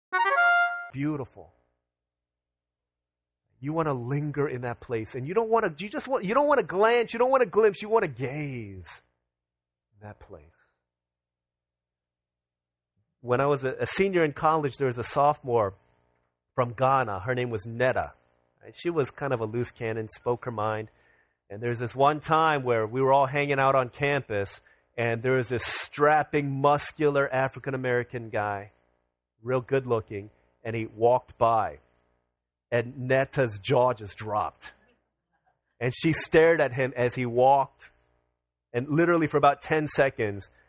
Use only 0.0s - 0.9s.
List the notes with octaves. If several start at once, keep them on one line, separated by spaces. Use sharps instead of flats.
F#4
A#5
G4
C#5
F5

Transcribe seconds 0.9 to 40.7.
beautiful, you want to linger in that place. And you don't want to, you just want, you don't want to glance, you don't want to glimpse, you want to gaze in that place. When I was a, a senior in college, there was a sophomore from Ghana. Her name was Netta. She was kind of a loose cannon, spoke her mind. And there's this one time where we were all hanging out on campus, and there was this strapping, muscular African American guy real good looking, and he walked by. And Netta's jaw just dropped. And she stared at him as he walked, and literally for about 10 seconds,